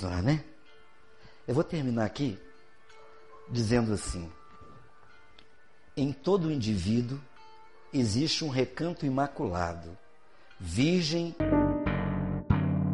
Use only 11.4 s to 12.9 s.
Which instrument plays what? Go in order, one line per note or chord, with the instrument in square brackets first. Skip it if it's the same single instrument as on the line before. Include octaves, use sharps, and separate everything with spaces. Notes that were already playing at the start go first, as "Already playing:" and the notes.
Already playing: [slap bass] F#1 F#2 D3 [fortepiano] D#4
[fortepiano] D4
[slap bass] F#1 F#2 D3
F#2 D3 F#3 C4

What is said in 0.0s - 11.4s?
lá, né? Eu vou terminar aqui dizendo assim: em todo indivíduo existe um recanto imaculado, virgem,